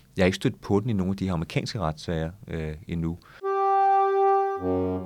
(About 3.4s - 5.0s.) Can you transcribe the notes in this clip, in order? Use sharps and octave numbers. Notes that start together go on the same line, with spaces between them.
G4
F#2